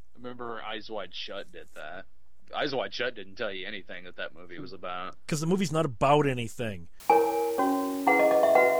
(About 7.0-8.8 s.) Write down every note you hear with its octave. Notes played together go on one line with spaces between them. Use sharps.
E4 A#4 C#5 G#5
C#4 F#4 C#5
E4 G#4 B4 F#5
D#5
D#5
E5
F#4 B4 F#5